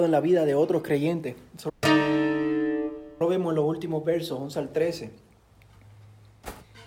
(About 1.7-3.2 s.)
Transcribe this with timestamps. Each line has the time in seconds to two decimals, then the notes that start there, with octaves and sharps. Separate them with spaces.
1.83 D3 D#4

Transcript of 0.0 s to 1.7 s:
en la vida de otros creyentes. Eso